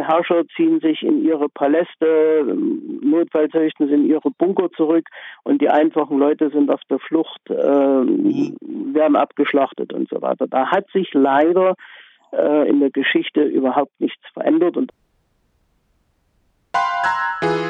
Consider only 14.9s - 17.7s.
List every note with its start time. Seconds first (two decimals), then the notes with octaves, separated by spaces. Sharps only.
16.74 F5 G5 B5 C6 F#6
17.04 A#5 C6 E6 F#6 G#6
17.42 E3 F4 G#4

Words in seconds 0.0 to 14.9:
Herrscher ziehen sich in ihre Paläste, notfalls richten sie in ihre Bunker zurück und die einfachen Leute sind auf der Flucht, äh, werden abgeschlachtet und so weiter. Da hat sich leider äh, in der Geschichte überhaupt nichts verändert. Und